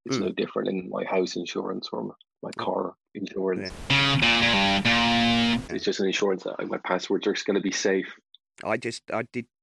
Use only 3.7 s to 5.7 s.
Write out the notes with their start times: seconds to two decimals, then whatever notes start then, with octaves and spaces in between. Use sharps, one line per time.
3.90 C#3
4.22 A#2
4.42 A#2
4.53 G2
4.85 A#2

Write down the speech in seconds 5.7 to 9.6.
Yeah. It's just an insurance that my passwords are going to be safe. I just I did